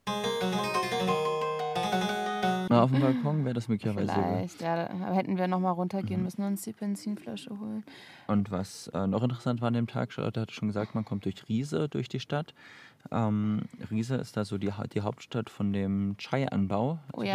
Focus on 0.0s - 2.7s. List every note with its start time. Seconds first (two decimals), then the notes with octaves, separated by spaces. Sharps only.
0.07 G#3 C5
0.24 A#3 C5
0.41 F#3 F#5
0.53 G#3
0.58 C5
0.64 D#4
0.74 F#4 C5
0.83 F4
0.92 A#3 F#5
1.00 F#3
1.08 D#3 C6
1.25 C6
1.41 C5
1.59 F#5
1.76 F3 F#5
1.83 G#3
1.92 F#3 F#5
2.01 G#3
2.09 F#5
2.26 D#5
2.43 F#3 F#5